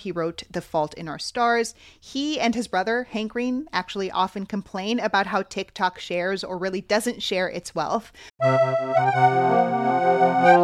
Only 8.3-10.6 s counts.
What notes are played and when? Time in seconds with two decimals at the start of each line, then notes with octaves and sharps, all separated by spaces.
8.42 C3 E5
8.60 C3
8.77 C3
8.95 C3 F#5
9.04 G5
9.13 C3 F#5
9.31 F3
9.49 A#3
9.66 C3
9.84 F3
10.02 C3
10.20 F3
10.37 F3
10.45 G5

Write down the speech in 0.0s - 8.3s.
He wrote The Fault in Our Stars. He and his brother, Hank Green, actually often complain about how TikTok shares or really doesn't share its wealth.